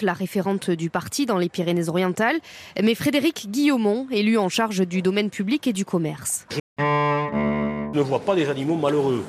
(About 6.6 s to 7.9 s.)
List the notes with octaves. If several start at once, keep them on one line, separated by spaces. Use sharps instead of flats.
D3
D2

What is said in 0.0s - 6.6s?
la référente du parti dans les Pyrénées-Orientales, mais Frédéric Guillaumont, élu en charge du domaine public et du commerce. Je